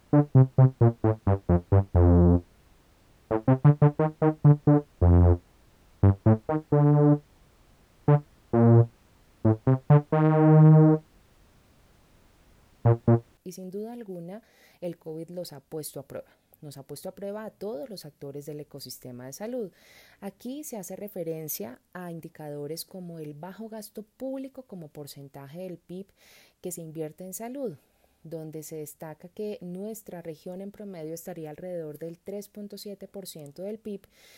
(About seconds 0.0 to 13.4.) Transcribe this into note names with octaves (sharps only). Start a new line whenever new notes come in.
D3
C3
C3
A#2
A2
G2
F2
G2
F2
A2
C3
D3
D3
D#3
D#3
D3
D3
F2
G2
A2
D#3
D3
D3
A#2
A2
C3
D3
D#3
A#2
A#2